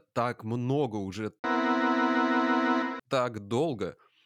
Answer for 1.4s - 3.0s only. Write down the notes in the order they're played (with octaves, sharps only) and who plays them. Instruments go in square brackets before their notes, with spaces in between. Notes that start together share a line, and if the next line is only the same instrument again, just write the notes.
[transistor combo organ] B3 C4 E4 A#4 F#5